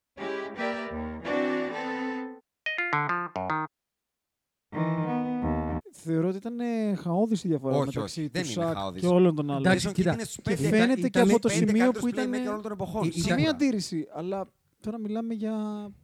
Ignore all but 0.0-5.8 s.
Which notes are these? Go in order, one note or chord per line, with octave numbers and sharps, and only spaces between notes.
G#3 C#4 E4 G4
A#3 G4 A#4 B4 D5 E5
D#2
E3 C4 D4 F#4 D5
B3 C4 A4
D#5
F4
D3
F3
F#2
D#3
D#3 E3
B3
D#2